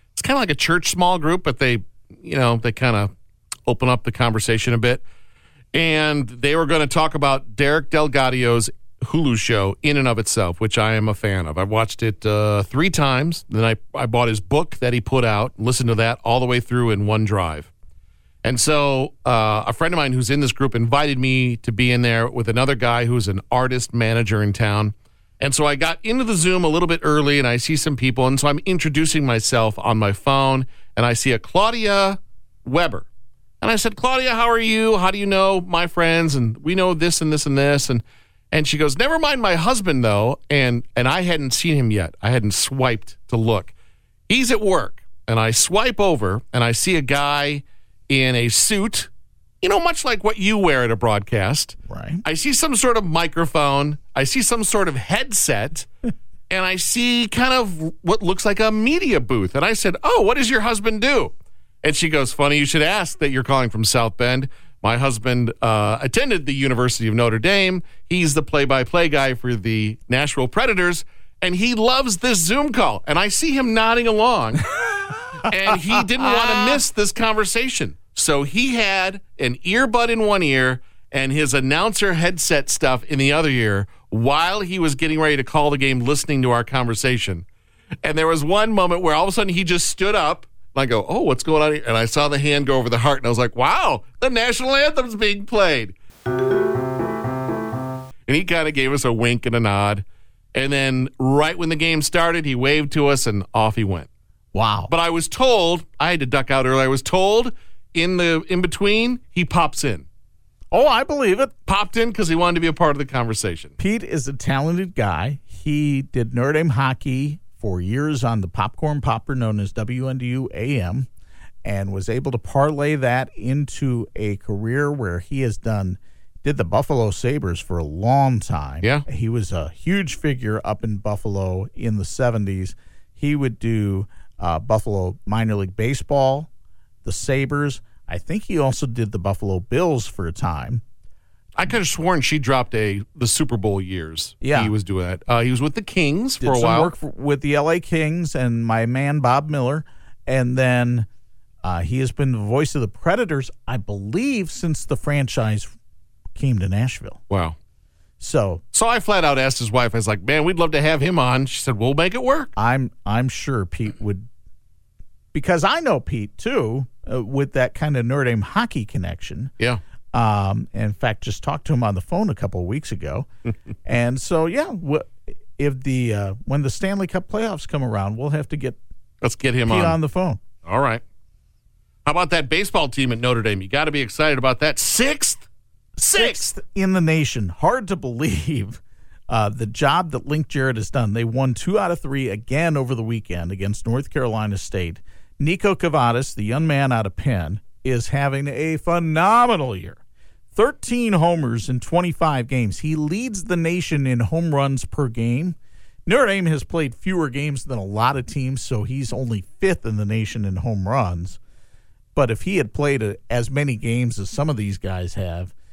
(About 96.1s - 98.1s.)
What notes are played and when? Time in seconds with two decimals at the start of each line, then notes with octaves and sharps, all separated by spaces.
96.26 C3 F#4
96.39 G4
96.50 E3 A3 E4 F#4
96.75 C3
96.99 E3 A3 E4
97.24 C3
97.48 E3 A3 E4
97.72 C3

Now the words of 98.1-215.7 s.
And he kind of gave us a wink and a nod. And then right when the game started, he waved to us and off he went. Wow. But I was told I had to duck out early. I was told in the in between he pops in. Oh, I believe it. Popped in because he wanted to be a part of the conversation. Pete is a talented guy. He did Notre Dame hockey for years on the popcorn popper known as WNDU AM and was able to parlay that into a career where he has done did the Buffalo Sabres for a long time. Yeah. He was a huge figure up in Buffalo in the 70s. He would do uh, Buffalo minor league baseball, the Sabres. I think he also did the Buffalo Bills for a time. I could have sworn she dropped a the Super Bowl years. Yeah. he was doing that. Uh, he was with the Kings Did for a some while. work for, with the LA Kings and my man Bob Miller. And then uh, he has been the voice of the Predators, I believe, since the franchise came to Nashville. wow. So So I flat out asked his wife. I was like, "Man, we'd love to have him on." She said, "We'll make it work." I'm I'm sure Pete would, because I know Pete too, uh, with that kind of Notre Dame hockey connection. Yeah. Um, in fact, just talked to him on the phone a couple of weeks ago, and so yeah, if the uh, when the Stanley Cup playoffs come around, we'll have to get Let's get him on. on the phone. All right. How about that baseball team at Notre Dame? You got to be excited about that. Sixth, sixth in the nation. Hard to believe uh, the job that Link Jarrett has done. They won two out of three again over the weekend against North Carolina State. Niko Kavadas, the young man out of Penn, is having a phenomenal year. 13 homers in 25 games. He leads the nation in home runs per game. Notre Dame has played fewer games than a lot of teams, so he's only fifth in the nation in home runs. But if he had played a, as many games as some of these guys have,